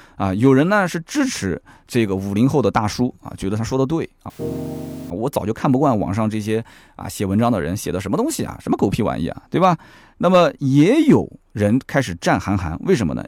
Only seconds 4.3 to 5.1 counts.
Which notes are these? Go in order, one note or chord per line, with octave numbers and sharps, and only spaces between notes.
F2 C3 D#3 A#3